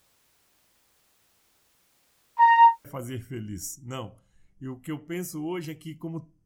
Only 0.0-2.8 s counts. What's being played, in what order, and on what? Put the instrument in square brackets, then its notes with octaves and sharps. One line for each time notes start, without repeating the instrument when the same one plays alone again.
[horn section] A#5